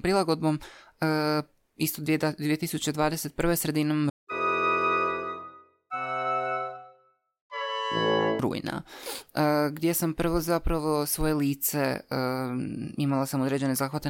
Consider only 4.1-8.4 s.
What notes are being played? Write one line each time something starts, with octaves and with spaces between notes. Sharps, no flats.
F2 C3 E4 G4 B4 D#6
C3 F#5 E6
A4 C#5 B5
A1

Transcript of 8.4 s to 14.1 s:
rujna, e, gdje sam prvo zapravo svoje lice, e, imala sam određene zahvate